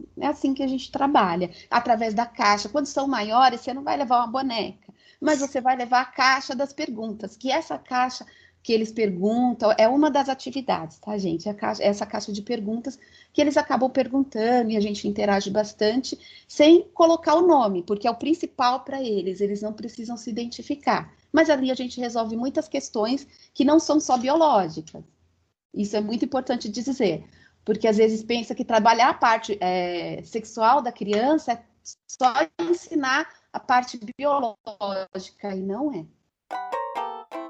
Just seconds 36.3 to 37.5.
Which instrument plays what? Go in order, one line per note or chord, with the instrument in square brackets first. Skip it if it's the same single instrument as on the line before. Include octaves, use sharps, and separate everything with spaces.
[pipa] G3 F#5 B5
A#4 C5 C#5 A#5
A#3 B3 G4 A4
A3 C4 E4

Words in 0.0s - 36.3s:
É assim que a gente trabalha, através da caixa. Quando são maiores, você não vai levar uma boneca, mas você vai levar a caixa das perguntas, que essa caixa que eles perguntam é uma das atividades, tá, gente? Caixa, essa caixa de perguntas que eles acabam perguntando e a gente interage bastante sem colocar o nome, porque é o principal para eles, eles não precisam se identificar. Mas ali a gente resolve muitas questões que não são só biológicas. Isso é muito importante dizer porque às vezes pensa que trabalhar a parte é, sexual da criança é só ensinar a parte biológica, e não é.